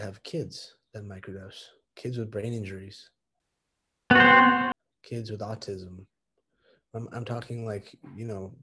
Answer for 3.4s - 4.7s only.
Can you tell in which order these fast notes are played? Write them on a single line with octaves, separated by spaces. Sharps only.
B3 F#4 C5 C4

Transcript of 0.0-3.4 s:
have kids that microdose, kids with brain injuries,